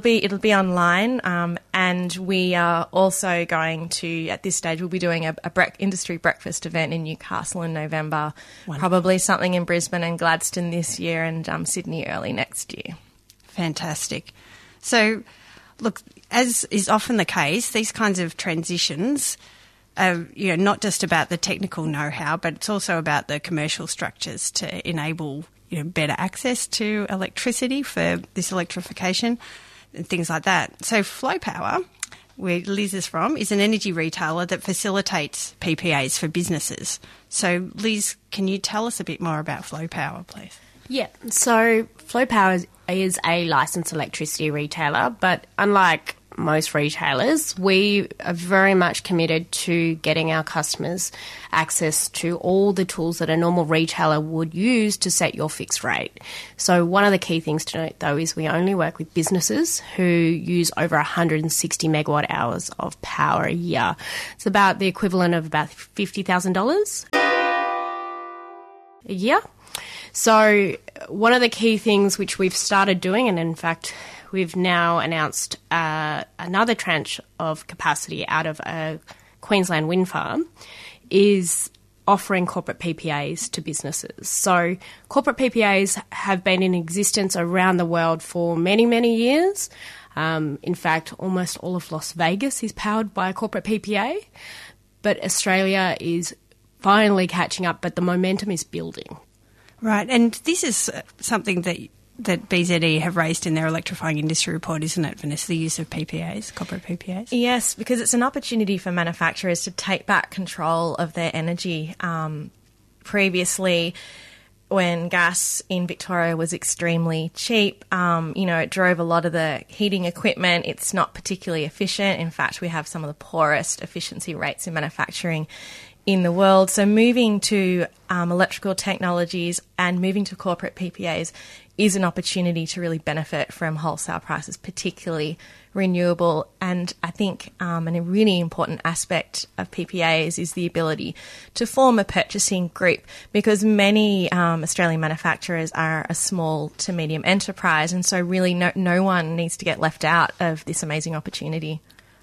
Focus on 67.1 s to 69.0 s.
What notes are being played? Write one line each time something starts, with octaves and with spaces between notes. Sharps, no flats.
F4 G4 B4 D#5